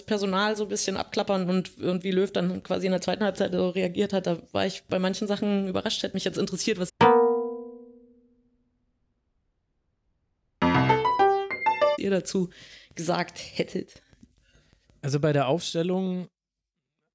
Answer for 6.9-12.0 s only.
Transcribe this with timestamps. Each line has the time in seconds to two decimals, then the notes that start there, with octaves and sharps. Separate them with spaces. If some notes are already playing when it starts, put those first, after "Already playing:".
7.01 A#3 B3
10.62 F2
10.74 C2
10.89 A4
11.05 B5
11.19 G4
11.51 C7
11.66 A5
11.81 D5